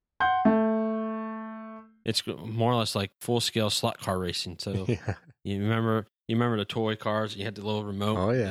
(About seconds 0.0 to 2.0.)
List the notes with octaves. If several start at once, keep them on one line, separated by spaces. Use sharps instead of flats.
F#5 C6 G6
A3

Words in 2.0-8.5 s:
It's more or less like full scale slot car racing. So yeah. you remember you remember the toy cars? You had the little remote Oh, yeah.